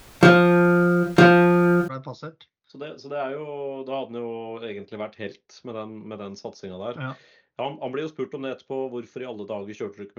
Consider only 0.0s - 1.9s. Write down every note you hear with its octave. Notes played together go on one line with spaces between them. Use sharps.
F3
F3